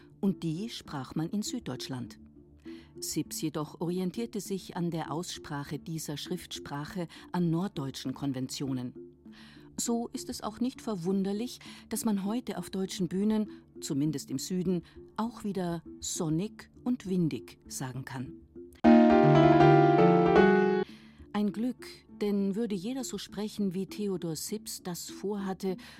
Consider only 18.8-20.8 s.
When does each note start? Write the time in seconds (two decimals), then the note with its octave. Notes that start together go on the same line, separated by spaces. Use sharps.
18.84 A#3 D#4 F4
19.10 F4 G4
19.23 D3
19.35 E4
19.43 F4
19.52 E4
19.60 D3 F4 G4
19.98 F3 G4 A4
20.26 G4
20.36 G3 F#4 G#4